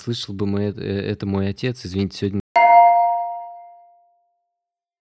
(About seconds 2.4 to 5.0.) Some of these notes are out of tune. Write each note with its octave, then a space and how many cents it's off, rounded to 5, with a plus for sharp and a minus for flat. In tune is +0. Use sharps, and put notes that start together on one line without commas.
F5 +0 A#5 +10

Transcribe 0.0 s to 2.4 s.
слышал бы мы это, э, это мой отец. Извините, сегодня,